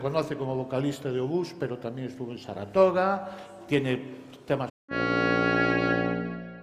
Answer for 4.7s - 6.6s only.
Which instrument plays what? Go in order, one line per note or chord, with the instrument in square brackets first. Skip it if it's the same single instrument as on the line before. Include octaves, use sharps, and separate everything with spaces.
[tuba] A#1 [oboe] C#4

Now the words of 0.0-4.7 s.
conoce como vocalista de Obús, pero también estuvo en Saratoga, tiene temas